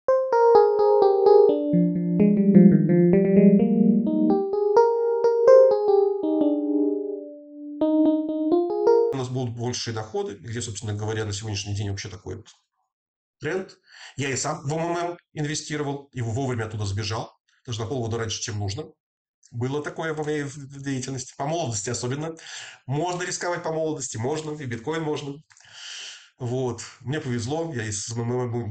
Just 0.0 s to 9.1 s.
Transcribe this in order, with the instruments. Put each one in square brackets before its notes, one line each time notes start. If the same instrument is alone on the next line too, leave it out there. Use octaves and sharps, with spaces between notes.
[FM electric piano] C5
A#4
G#4
G#4
G4
G#4
D4
F3
F3
G#3
G3
F3
D#3
F3
G3
G3
G#3
A#3
D#4
G4
G#4
A#4
A#4
C5
G#4
G4
D#4
D4
D#4
D#4
D#4
F4
G#4
A#4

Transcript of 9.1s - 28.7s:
у нас будут большие доходы, и где, собственно говоря, на сегодняшний день вообще такой вот тренд. Я и сам в МММ инвестировал, и вовремя оттуда сбежал, даже на полгода раньше, чем нужно. Было такое во моей деятельности, по молодости особенно. Можно рисковать по молодости, можно, и биткоин можно. Вот. Мне повезло, я из МММ